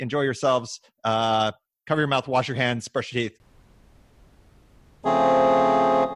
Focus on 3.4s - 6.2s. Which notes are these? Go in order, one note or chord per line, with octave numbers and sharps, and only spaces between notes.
C#3 F3 A3 C4 G#4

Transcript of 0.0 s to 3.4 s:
Enjoy yourselves. Uh, cover your mouth. Wash your hands. Brush your teeth.